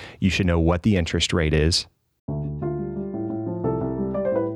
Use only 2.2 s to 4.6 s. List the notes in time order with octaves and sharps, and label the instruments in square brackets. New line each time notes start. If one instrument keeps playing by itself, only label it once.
[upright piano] D2
D2
D2 F4
G3
G3
A2
A2
F3
C2 A4
C2
G3
G3 D5
C5
A2 B4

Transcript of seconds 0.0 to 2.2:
You should know what the interest rate is,